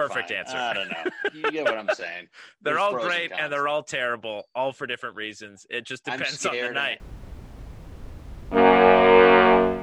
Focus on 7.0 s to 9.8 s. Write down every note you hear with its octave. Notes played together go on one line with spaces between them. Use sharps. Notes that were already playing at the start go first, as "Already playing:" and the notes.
F#2 A#3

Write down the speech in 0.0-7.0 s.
a perfect answer. I don't know. You get what I'm saying. they're There's all great and, and, they're all terrible, all for different reasons. It just depends on the night.